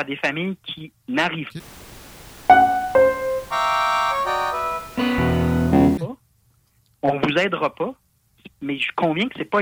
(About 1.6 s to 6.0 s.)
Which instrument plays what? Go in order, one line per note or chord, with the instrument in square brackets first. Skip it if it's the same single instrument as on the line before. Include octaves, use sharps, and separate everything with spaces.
[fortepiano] F#5
C5
[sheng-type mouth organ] E5 F5 G5 A#5 C#6 D6
C#5 C#6
F#4 D5 D#5 G5 A#5
B4 E5
[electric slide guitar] B3 C#4 B4
[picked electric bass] E2 B2
[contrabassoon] C#2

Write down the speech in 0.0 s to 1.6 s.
à des familles qui n'arrivent